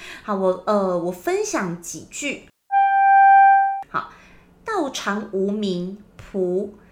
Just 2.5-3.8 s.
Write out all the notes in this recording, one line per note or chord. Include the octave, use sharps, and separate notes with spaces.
G5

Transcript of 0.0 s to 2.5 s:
好，我呃，我分享几句。